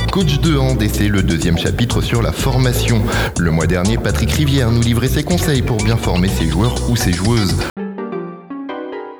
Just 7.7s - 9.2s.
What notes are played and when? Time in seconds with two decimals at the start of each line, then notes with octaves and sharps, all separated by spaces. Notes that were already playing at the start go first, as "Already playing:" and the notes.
7.77 G3 G#4 A4
7.98 A#3 D4 G4 A#4
8.12 F3 G4 D6
8.50 C#4
8.69 D#4 F#4 B4 D5 G5 C6
8.92 G#4 A#4 B5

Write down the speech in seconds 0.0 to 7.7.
coach de hand et c'est le deuxième chapitre sur la formation. Le mois dernier, Patrick Rivière nous livrait ses conseils pour bien former ses joueurs ou ses joueuses.